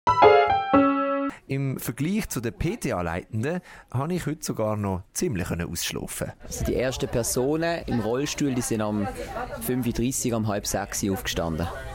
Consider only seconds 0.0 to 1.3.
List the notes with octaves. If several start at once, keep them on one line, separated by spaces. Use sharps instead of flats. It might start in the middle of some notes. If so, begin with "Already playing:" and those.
B5 E6
G#4 A4 C5 D5 F5 G#5
G5
C#4 E6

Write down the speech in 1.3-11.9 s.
im Vergleich zu den PTA-Leitenden, habe ich heute sogar noch ziemlich ausschlafen also Die ersten Personen im Rollstuhl die sind am 35, um halb sechs aufgestanden.